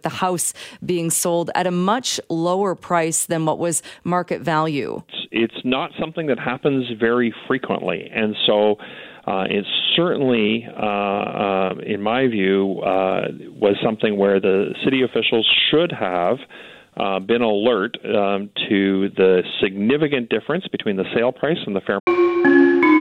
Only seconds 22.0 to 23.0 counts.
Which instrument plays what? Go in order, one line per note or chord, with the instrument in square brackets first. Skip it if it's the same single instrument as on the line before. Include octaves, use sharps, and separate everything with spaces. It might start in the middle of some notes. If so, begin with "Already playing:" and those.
[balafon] F4
C#4
D#4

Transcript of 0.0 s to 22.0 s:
the house being sold at a much lower price than what was market value. It's not something that happens very frequently. And so uh, it certainly, uh, uh, in my view, uh, was something where the city officials should have uh, been alert um, to the significant difference between the sale price and the fair